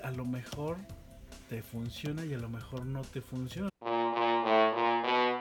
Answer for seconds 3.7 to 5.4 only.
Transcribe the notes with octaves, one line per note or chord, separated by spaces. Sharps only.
A#2
A#2
A2
A#2
B2